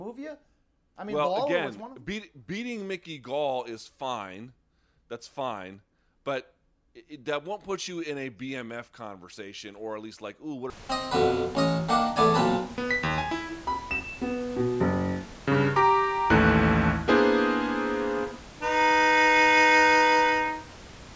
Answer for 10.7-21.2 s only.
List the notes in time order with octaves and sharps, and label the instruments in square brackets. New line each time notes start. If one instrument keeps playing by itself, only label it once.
[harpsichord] C4 D#5
F2 B2 D3 B4
A1 C#4 D#5
D#3 A#3 D4 F#5
E2 A3 B3 D5 G#5
B1 A#2 C4 B4 A5
[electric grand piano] B3
B6
D#2
G#5
E4
[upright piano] B5
E7
B3
B2
F#1
[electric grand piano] G2 C#3
G4 A#5 D6
A1 D#2 E3 A3 F#6
A#3 B3 D4 E4 G#4 C5
[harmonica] D#4 B4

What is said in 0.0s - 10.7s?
move you? I mean, Gall was one. well, again, beat, beating Mickey Gall is fine. That's fine. But it, that won't put you in a BMF conversation, or at least like, ooh, what